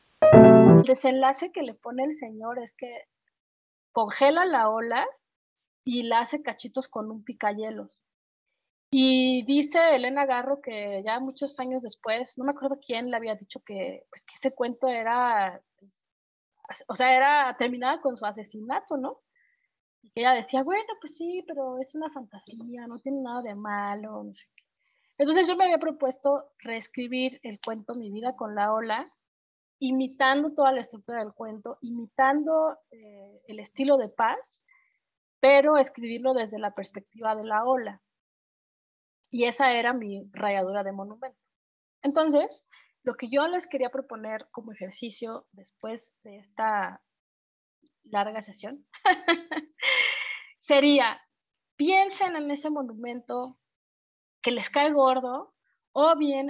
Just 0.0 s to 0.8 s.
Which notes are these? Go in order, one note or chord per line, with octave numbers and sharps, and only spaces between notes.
D#5
C3 F#3 A3 E5
E5
E3 G3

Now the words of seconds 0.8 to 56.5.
desenlace que le pone el Señor es que congela la ola y la hace cachitos con un picayelos. Y dice Elena Garro que ya muchos años después, no me acuerdo quién le había dicho que, pues, que ese cuento era, pues, o sea, era terminada con su asesinato, ¿no? Y que ella decía, bueno, pues sí, pero es una fantasía, no tiene nada de malo, no sé qué. Entonces yo me había propuesto reescribir el cuento Mi vida con la ola, imitando toda la estructura del cuento, imitando eh, el estilo de paz, pero escribirlo desde la perspectiva de la ola. Y esa era mi rayadura de monumento. Entonces, lo que yo les quería proponer como ejercicio después de esta larga sesión sería, piensen en ese monumento que les cae gordo o bien